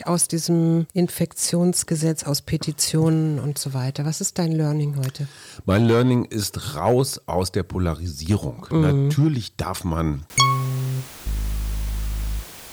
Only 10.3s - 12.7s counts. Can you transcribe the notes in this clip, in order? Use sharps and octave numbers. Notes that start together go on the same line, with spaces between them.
C3 C#6 C#7
G#1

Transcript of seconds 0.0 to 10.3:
aus diesem Infektionsgesetz, aus Petitionen und so weiter? Was ist dein Learning heute? Mein Learning ist raus aus der Polarisierung. Natürlich darf man